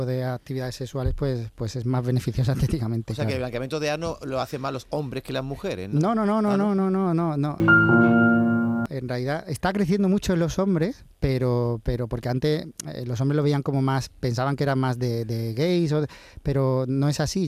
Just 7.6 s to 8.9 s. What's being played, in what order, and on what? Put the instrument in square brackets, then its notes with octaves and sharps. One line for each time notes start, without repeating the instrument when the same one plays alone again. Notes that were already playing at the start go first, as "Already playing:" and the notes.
Already playing: [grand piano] A2 E3
F6
A#2